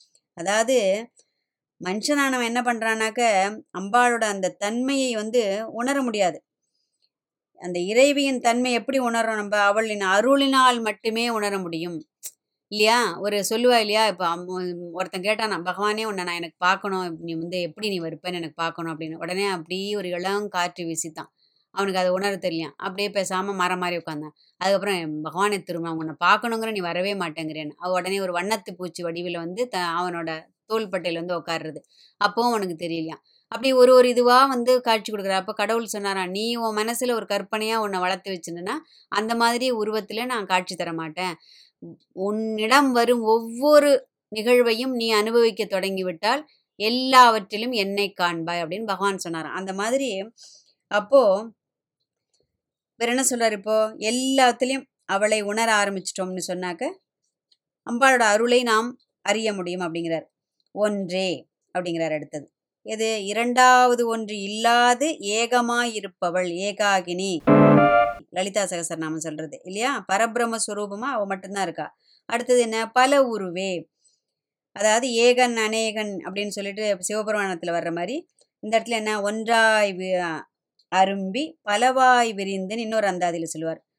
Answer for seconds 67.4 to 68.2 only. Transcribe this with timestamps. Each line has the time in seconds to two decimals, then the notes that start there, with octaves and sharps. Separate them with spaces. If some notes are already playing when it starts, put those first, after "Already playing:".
67.47 D3 G#3 B3 D4 C5 E5
67.77 D5 F5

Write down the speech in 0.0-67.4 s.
அதாவது மனுஷனானவன் என்ன பண்ணுறானாக்க அம்பாளோட அந்த தன்மையை வந்து உணர முடியாது. அந்த இறைவியின் தன்மை எப்படி உணர்றோம் நம்ம? அவளின் அருளினால் மட்டுமே உணர முடியும். இல்லையா? ஒரு சொல்லுவா இல்லையா? இப்போ ஒருத்தன் கேட்டானா பகவானே உன்னை நான் எனக்கு பார்க்கணும். நீ வந்து எப்படி நீ வருப்பேன்னு எனக்கு பார்க்கணும் அப்படின்னு. உடனே அப்படியே ஒரு இளம் காற்று வீசித்தான். அவனுக்கு அதை உணர தெரியும் அப்படியே பேசாமல் மரம் மாதிரி உட்காந்தான் அதுக்கப்புறம் பகவானை திரும்ப உன்னை பார்க்கணுங்கிற நீ வரவே மாட்டேங்கிறேன்னு. அவ உடனே ஒரு வண்ணத்து பூச்சி வடிவில் வந்து த அவனோட தோள்பட்டையில் வந்து உட்காருறது. அப்போவும் அவனுக்கு தெரியலையாம் அப்படி ஒரு ஒரு இதுவாக வந்து காட்சி கொடுக்குற அப்போ கடவுள் சொன்னாராம் நீ உன் மனசில் ஒரு கற்பனையாக உன்னை வளர்த்து வச்சுருந்தனா அந்த மாதிரி உருவத்தில் நான் காட்சி தர மாட்டேன். உன்னிடம் வரும் ஒவ்வொரு நிகழ்வையும் நீ அனுபவிக்க தொடங்கிவிட்டால் எல்லாவற்றிலும் என்னை காண்பாய் அப்படின்னு பகவான் சொன்னாராம். அந்த மாதிரி அப்போ வேற என்ன சொல்றாரு இப்போ? எல்லாத்துலேயும் அவளை உணர ஆரம்பிச்சிட்டோம்னு சொன்னாக்க அம்பாளோட அருளை நாம் அறிய முடியும் அப்படிங்கிறார். ஒன்றே அப்படிங்கிறார் அடுத்தது. இது இரண்டாவது ஒன்று இல்லாது ஏகமாயிருப்பவள் ஏகாகினி.